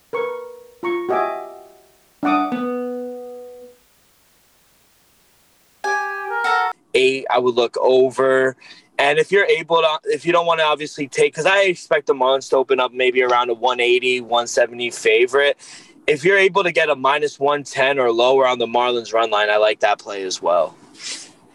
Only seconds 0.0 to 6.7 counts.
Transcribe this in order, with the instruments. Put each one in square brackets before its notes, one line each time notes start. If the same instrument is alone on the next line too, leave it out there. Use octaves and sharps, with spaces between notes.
[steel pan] A#4 B4 C#6
F4 A#5 C#6
F#4 G4 D#5 E5 G#5 D6
D4 E5 F#5 D6 D#6
[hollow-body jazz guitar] B3
[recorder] G4 [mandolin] G#5
[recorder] A#4
[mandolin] F#4 A4 A#5